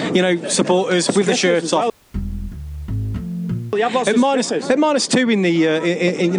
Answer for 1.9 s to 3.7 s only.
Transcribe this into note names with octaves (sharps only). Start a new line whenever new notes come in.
E1 G3
D2
G#1
F3 A3
A#2